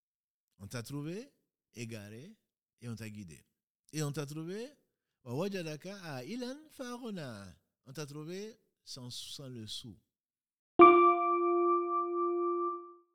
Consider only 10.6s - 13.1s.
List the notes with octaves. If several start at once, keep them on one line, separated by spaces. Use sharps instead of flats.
F4 D6